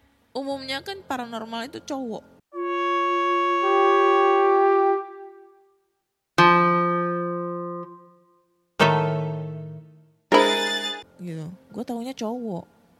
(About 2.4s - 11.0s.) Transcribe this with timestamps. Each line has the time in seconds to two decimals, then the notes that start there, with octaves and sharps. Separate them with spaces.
2.54 F4 C#5
3.64 G4
6.38 F3
8.79 A2 D#3 D#4 A4 C#5 E5
10.32 G#3 D4 E4 G#4 A#4 C5 F#6 A6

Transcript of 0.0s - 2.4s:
umumnya kan paranormal itu cowok